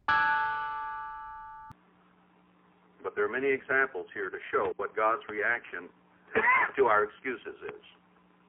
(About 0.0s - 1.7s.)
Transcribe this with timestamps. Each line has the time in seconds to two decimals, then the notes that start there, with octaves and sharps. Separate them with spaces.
0.08 A5 D6 E6 F#6 G#6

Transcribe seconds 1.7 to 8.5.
But there are many examples here to show what God's reaction to our excuses is.